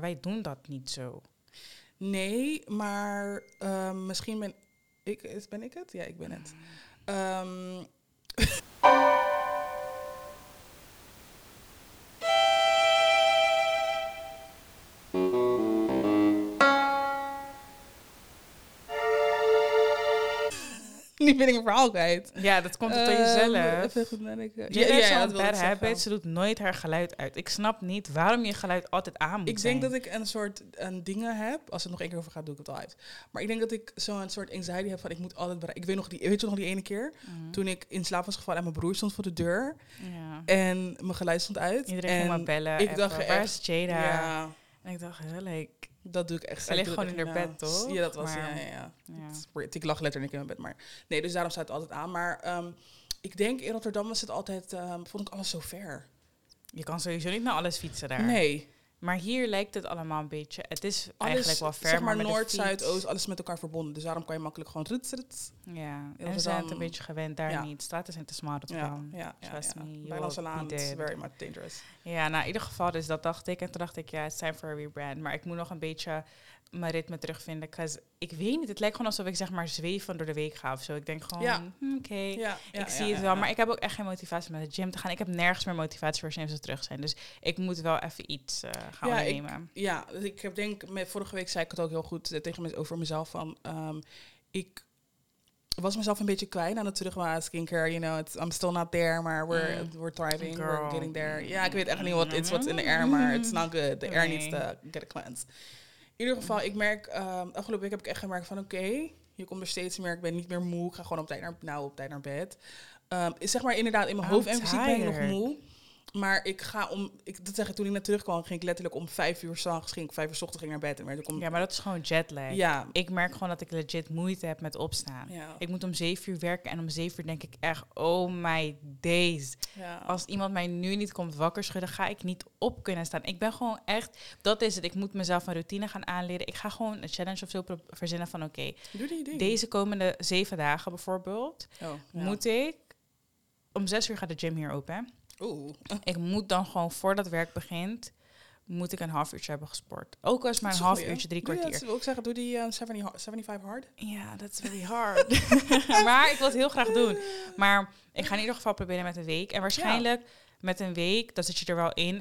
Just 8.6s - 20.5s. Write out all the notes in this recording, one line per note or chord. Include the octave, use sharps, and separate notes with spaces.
C5 D5 F#5 G5 A#5 B5
E5 G5
F#2
B2
A2
C2
G#2
C#4
A4 D5 F5 A#5